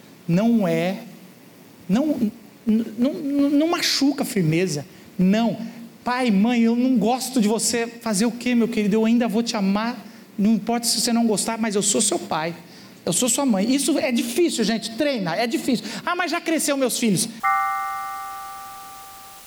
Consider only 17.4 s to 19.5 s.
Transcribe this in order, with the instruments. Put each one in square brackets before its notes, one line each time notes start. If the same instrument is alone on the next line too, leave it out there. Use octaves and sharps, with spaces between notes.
[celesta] G5 D6 E6 F#6 A#6 C7